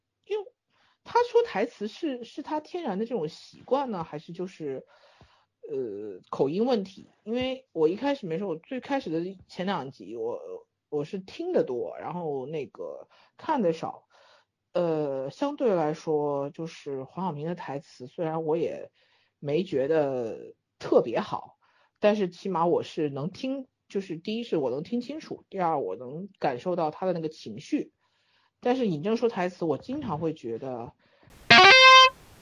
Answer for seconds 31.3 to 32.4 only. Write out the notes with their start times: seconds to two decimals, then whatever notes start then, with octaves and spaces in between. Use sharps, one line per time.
31.51 A#3
31.58 F#4
31.65 G4
31.72 C5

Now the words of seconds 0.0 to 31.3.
因为。他说台词是是他天然的这种习惯呢，还是就是呃口音问题？因为我一开始没说，我最开始的前两集我我是听得多，然后那个看的少。呃，相对来说，就是黄晓明的台词，虽然我也没觉得特别好，但是起码我是能听，就是第一是我能听清楚，第二我能感受到他的那个情绪。但是尹正说台词，我经常会觉得